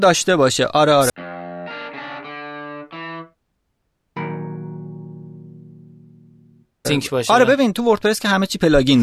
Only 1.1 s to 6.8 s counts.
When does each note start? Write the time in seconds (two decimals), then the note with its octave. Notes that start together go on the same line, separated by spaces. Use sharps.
1.18 F2
1.68 D4 A#4
1.93 C#3 D4
2.24 D3
2.93 E3
4.16 A#2 D#3 F#3 A#4 B5